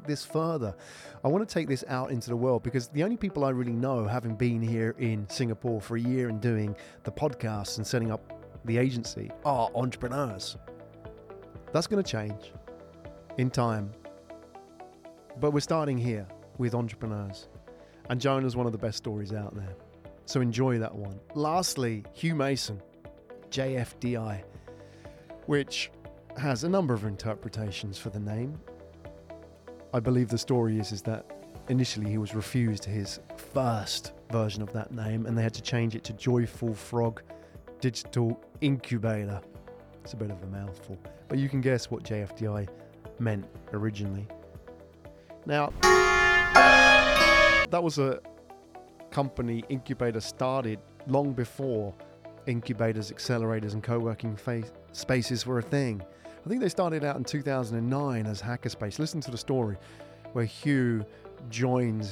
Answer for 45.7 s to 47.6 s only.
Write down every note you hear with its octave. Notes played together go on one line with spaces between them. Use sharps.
F4 F#4 G#4 A#4
C4 A4 D5 D#5 F5 G#5 C#6
E4 C#5 D#6